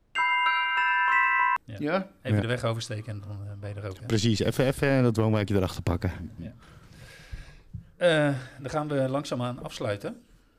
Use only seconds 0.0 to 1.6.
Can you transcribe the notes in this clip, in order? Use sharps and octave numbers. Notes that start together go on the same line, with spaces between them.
B5 E6 G6 C7 F7
E6 G6 D7 F7
B5 E6 A6 E7
C6 E6 B6 E7
B5